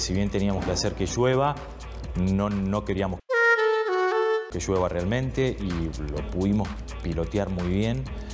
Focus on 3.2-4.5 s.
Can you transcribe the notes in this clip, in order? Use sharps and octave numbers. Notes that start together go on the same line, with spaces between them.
C5
A#4
A4
A4
F#4
A4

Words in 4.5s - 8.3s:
que llueva realmente y lo pudimos pilotear muy bien.